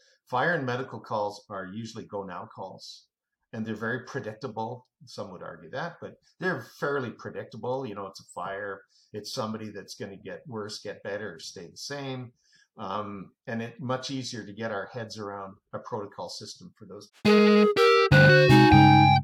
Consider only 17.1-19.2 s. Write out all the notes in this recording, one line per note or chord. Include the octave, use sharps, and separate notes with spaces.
G#3 G#4 A#4
G4 A#4 E6
D2 G2 D3 C5 F#6
F#4
C3 G3 G#3 D#4 G#5
G2 C#3 G#3 G5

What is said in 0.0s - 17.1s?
Fire and medical calls are usually go now calls and they're very predictable. Some would argue that, but they're fairly predictable. You know, it's a fire, it's somebody that's going to get worse, get better, or stay the same. Um, and it's much easier to get our heads around a protocol system for those